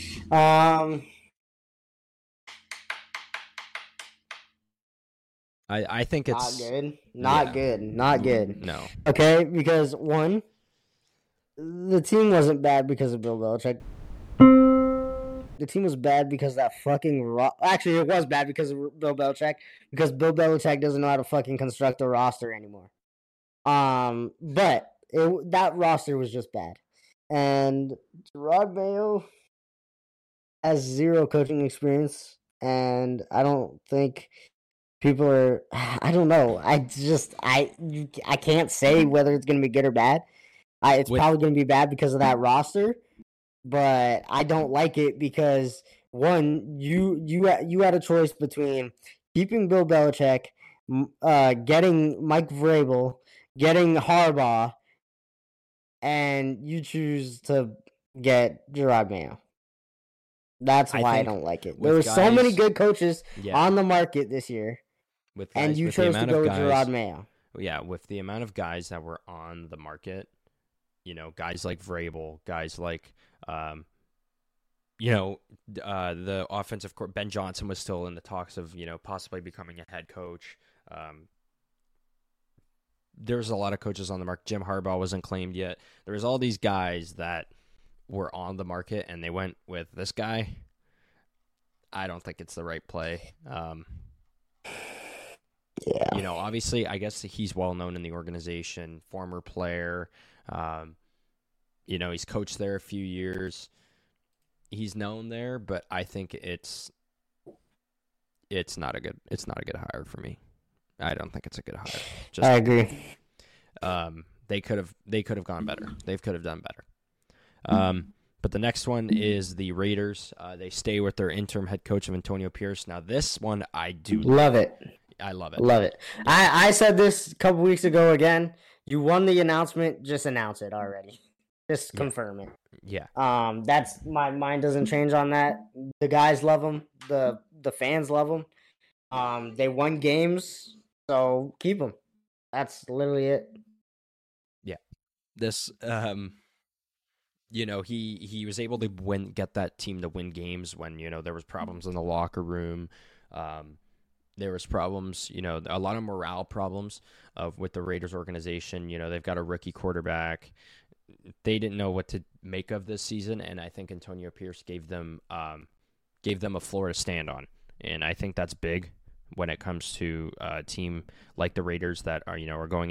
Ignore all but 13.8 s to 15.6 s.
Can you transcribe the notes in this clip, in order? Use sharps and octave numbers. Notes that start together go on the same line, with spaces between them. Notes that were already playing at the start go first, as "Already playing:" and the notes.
C4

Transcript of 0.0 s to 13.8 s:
Um, I I think not good. Not yeah. good. Not good. no. Okay, because one, the team wasn't bad because of Bill Belichick.